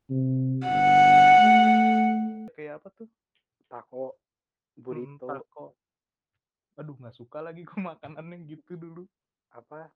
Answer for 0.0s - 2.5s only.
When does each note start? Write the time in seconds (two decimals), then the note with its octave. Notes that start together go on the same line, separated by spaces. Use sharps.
0.10 C3
0.67 G1 F#5
1.39 A3